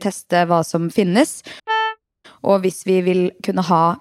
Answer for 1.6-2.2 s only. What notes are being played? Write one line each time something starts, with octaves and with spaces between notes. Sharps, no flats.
A4